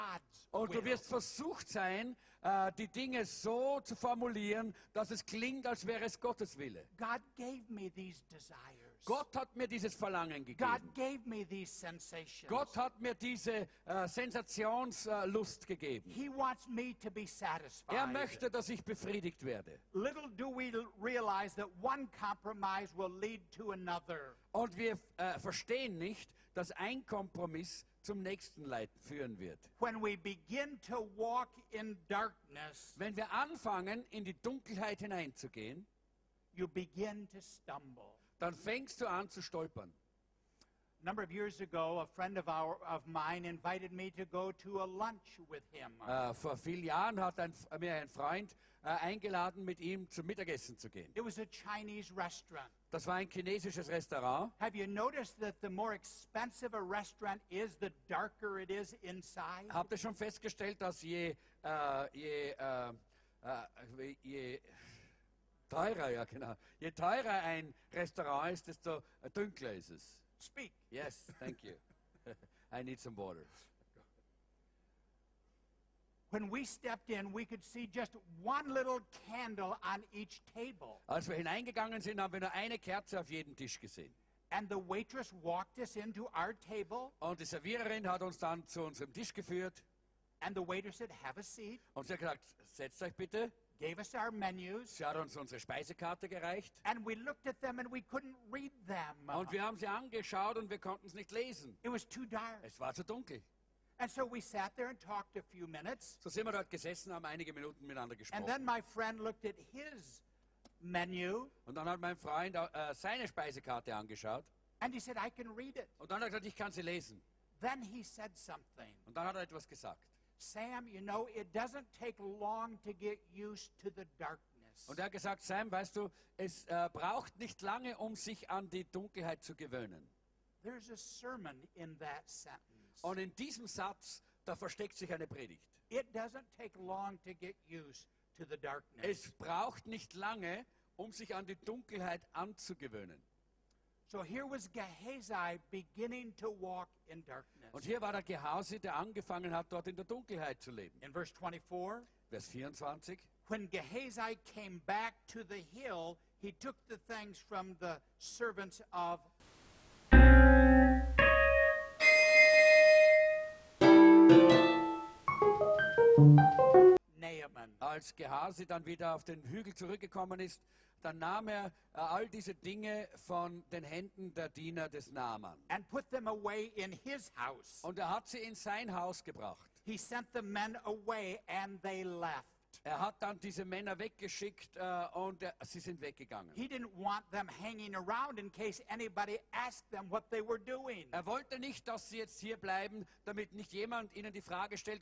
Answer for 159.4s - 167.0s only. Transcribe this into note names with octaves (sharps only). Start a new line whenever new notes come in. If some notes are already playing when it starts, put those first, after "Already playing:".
B1 C4 C#4
C#5 D#5
D#5 C7 D#7
G3 E4 A4
F3 D5
E5 A5
C#6
G#4
D#5
G6
A#4
D3
G5
C5
F#4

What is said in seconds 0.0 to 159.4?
Und du wirst versucht sein, äh, die Dinge so zu formulieren, dass es klingt, als wäre es Gottes Wille. God gave me these desires. Gott hat mir dieses Verlangen gegeben. Gott hat mir diese äh, Sensationslust gegeben. He wants me to be satisfied. Er möchte, dass ich befriedigt werde. Little do we realize that one compromise will lead to another. Und wir äh, verstehen nicht, dass ein Kompromiss zum nächsten Leid führen wird. When we begin to walk in darkness, Wenn wir anfangen, in die Dunkelheit hineinzugehen, you begin to stumble. dann fängst du an zu stolpern. A number of years ago, a friend of, our, of mine invited me to go to a lunch with him. Äh, vor vielen Jahren hat ein, mir ein Freund äh, eingeladen, mit ihm zum Mittagessen zu gehen. It was a Chinese restaurant. Das war ein chinesisches Restaurant. Have you noticed that the more expensive a restaurant is, the darker it is inside? Habt ihr schon festgestellt, dass je, äh, je, äh, äh, je teurer, ja genau, je teurer ein Restaurant ist, desto dunkler ist es? Speak. Yes, thank you. I need some water. When we stepped in, we could see just one little candle on each table. Als wir hineingegangen sind, haben wir nur eine Kerze auf jedem Tisch gesehen. And the waitress walked us into our table, Und die Serviererin hat uns dann zu unserem Tisch geführt and the waiter said, Have a seat, und sie hat gesagt, setzt euch bitte. Gave us our menus, Sie hat uns unsere Speisekarte gereicht and we looked at them and we couldn't read them. und wir haben sie angeschaut und wir konnten es nicht lesen. It was too dark. Es war zu dunkel. And so we sat there and talked a few minutes. So sind wir dort gesessen, haben einige Minuten miteinander And gesprochen. then my friend looked at his menu Und dann hat mein Freund äh, seine Speisekarte angeschaut and he said, I can read it. und dann hat er gesagt, ich kann sie lesen. Then he said something. Und dann hat er etwas gesagt. Sam, you know, it doesn't take long to get used to the darkness. Und er hat gesagt, Sam, weißt du, es äh, braucht nicht lange, um sich an die Dunkelheit zu gewöhnen. There's a sermon in that sentence. Und in diesem Satz, da versteckt sich eine Predigt. It doesn't take long to get used to the darkness. Es braucht nicht lange, um sich an die Dunkelheit anzugewöhnen. So here was Gehazi beginning to walk in darkness. Und hier war der Gehasi, der angefangen hat, dort in der Dunkelheit zu leben. In verse 24, Vers 24. when Gehazi came back to the hill, he took the things from the servants of